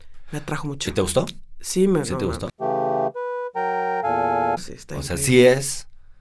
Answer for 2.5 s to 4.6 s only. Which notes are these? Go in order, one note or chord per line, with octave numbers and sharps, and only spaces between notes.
C#3 E3 A3 G4
B4
F#3 A#4 G5 A#5
E2 A#2 A4 F5 G#5